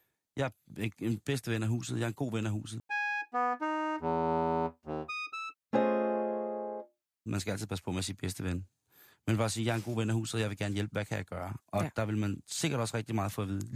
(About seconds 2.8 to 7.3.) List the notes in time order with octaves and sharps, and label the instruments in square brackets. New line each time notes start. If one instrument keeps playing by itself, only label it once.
[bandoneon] G#5
B3
D#4
E2
D#2
D#6
E6
[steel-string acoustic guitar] A3 C#4 F4 G#4 C5 D#5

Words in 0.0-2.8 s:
jeg er en bedste ven af huset, jeg er en god ven af huset.